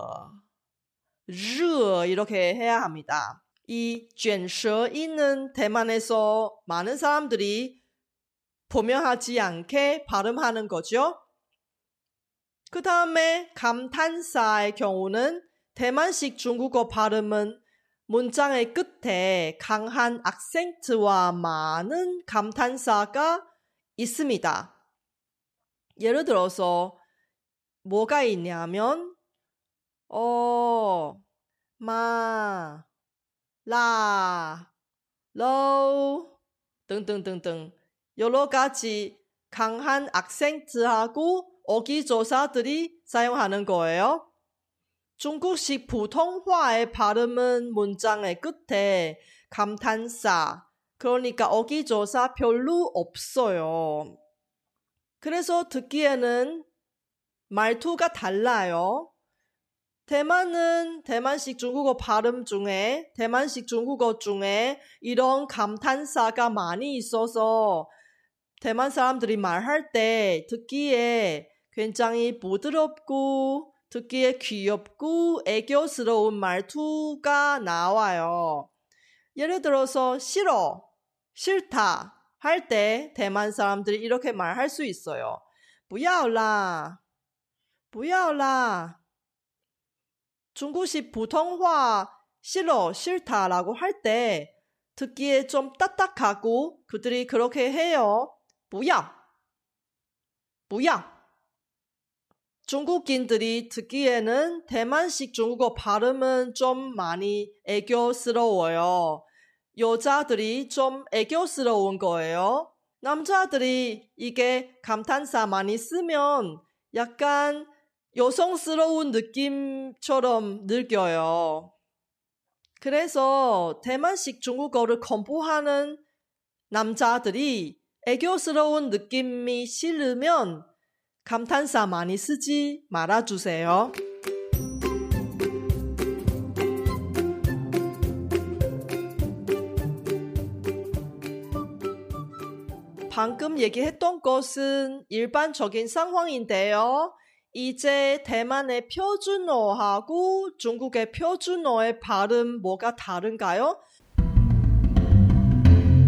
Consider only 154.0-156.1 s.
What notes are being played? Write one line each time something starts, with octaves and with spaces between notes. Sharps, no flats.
E3
A#2
F2
A1
F#1
F2
G2
B1
B3
F2
C3